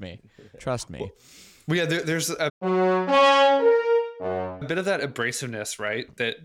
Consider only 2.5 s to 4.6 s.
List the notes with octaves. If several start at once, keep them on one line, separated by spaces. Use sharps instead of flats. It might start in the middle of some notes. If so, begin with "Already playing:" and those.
F#3
C#4
A#4
F#2